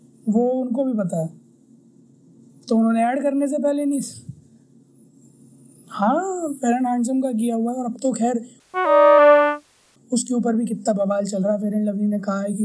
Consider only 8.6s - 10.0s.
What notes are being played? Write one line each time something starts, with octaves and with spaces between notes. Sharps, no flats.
F#4
D#4 D5
D4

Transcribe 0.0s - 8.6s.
वो उनको भी पता है। तो उन्होंने ऐड करने से पहले नहीं हाँ फेयर एंड हैंडसम का किया हुआ है, और अब तो खैर,